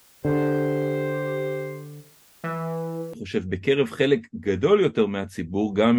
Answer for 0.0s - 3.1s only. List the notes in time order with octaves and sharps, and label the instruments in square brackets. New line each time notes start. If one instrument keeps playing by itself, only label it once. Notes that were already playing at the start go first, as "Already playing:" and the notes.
[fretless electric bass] D3 [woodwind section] G4 C5
[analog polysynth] E3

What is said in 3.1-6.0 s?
חושב, בקרב חלק גדול יותר מהציבור, גם